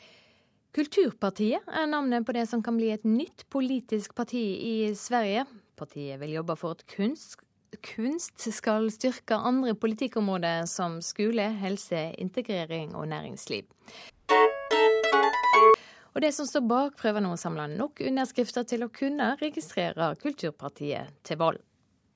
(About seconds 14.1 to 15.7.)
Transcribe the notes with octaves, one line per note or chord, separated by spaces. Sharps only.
A3 D#4 F#4 A4 C#5
D#4 A4 E5
E5
C#4 G#4 F#5
A5
B5
B5
A3 E4 G#4 C#6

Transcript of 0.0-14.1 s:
Kulturpartiet er navnet på det som kan bli et nytt politisk parti i Sverige. Partiet vil jobbe for at kunst, kunst skal styrke andre politikkområder som skole, helse, integrering og næringsliv.